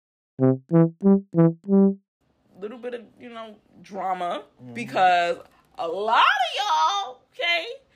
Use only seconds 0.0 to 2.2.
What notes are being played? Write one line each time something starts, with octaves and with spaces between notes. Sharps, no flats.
C3
E3
G3
E3
G3